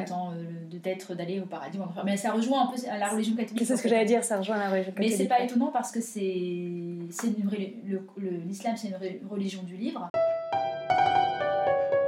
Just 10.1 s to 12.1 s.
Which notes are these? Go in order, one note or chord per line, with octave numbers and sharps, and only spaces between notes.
E5
G5
F#5
G5
F#5
G5
D5
C#5
C#5